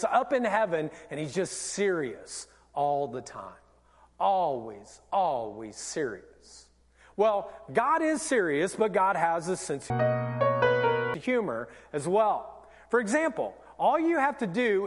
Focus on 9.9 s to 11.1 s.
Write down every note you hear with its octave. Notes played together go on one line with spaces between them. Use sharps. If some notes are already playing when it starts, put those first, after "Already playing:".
Already playing: B2 A#3 F#5
D#5
C#5
B4
A#4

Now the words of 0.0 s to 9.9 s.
up in heaven and he's just serious all the time always, always serious. Well, God is serious, but God has a sense